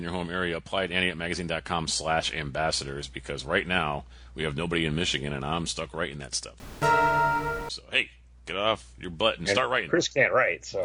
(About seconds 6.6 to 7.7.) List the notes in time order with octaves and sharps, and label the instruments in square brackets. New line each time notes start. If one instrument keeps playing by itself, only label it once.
[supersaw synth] D3 E5 A#5 [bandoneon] A#4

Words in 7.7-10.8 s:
So, hey, get off your butt and, and start writing. Chris can't write, so.